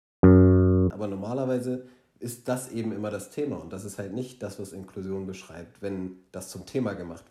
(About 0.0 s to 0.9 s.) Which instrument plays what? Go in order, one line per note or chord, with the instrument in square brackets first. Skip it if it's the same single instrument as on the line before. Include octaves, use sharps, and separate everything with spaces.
[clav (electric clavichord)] F#2